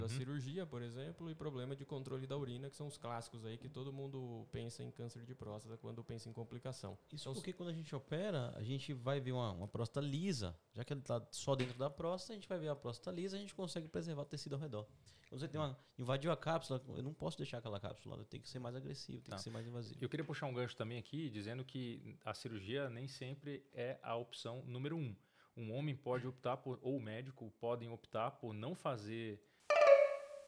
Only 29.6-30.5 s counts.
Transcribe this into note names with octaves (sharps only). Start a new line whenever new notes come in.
D5
E5
D5
C#5